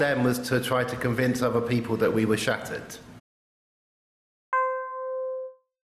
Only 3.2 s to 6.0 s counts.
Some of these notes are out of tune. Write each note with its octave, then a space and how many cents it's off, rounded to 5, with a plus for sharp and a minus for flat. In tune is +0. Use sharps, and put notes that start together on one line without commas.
C5 -15